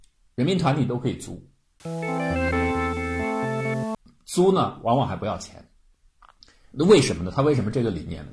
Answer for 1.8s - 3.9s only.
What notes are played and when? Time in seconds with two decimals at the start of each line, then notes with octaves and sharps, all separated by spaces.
1.85 E3
2.03 A4
2.08 C4
2.20 D5
2.30 E2
2.36 C5
2.52 C4 A4
2.75 E2
2.97 C4
3.19 A3
3.42 C3
3.65 A3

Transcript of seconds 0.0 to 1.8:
人民团体都可以租，